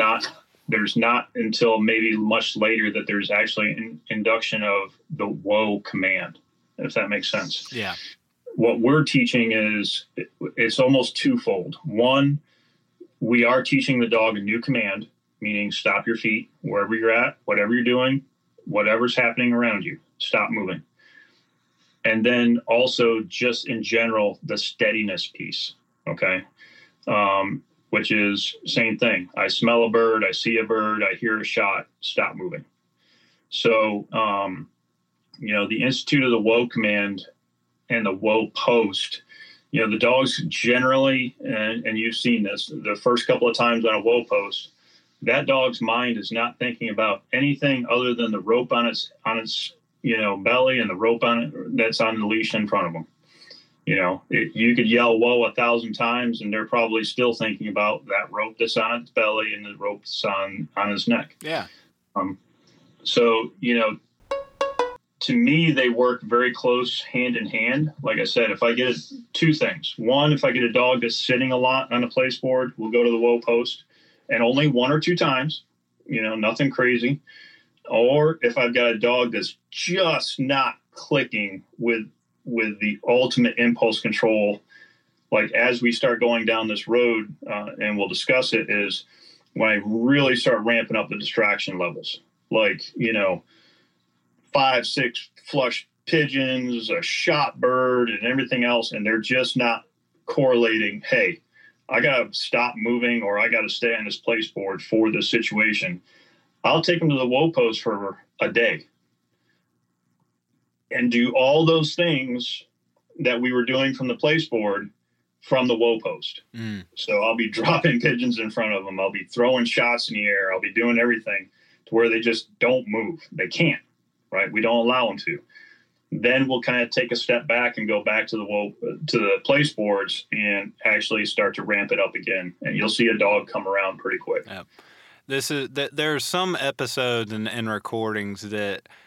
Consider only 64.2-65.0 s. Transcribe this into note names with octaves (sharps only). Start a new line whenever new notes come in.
C#5
C#5
B4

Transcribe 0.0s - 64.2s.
not there's not until maybe much later that there's actually an induction of the whoa command, if that makes sense. Yeah. What we're teaching is it's almost twofold. One, we are teaching the dog a new command, meaning stop your feet wherever you're at, whatever you're doing, whatever's happening around you, stop moving and then also just in general the steadiness piece okay? Um, which is same thing. I smell a bird i see a bird i hear a shot stop moving. So um, you know the institute of the whoa command and the whoa post you know the dogs generally and, and you've seen this the first couple of times on a whoa post that dog's mind is not thinking about anything other than the rope on its on its you know, belly and the rope on it that's on the leash in front of them. You know, it, you could yell "whoa" a thousand times, and they're probably still thinking about that rope that's on its belly and the rope that's on on his neck. Yeah. Um. So you know,